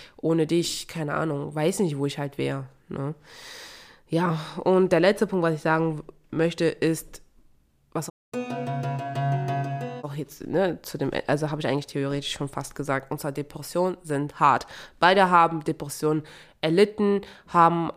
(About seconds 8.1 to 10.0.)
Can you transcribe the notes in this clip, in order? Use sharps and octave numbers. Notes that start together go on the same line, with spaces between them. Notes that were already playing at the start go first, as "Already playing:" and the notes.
B3
C#3
C#3
C#3
C#3
C#3
F#3
C#3
C#3
B3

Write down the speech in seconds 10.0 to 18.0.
auch jetzt, ne, zu dem, also habe ich eigentlich theoretisch schon fast gesagt, unsere Depressionen sind hart. Beide haben Depressionen erlitten, haben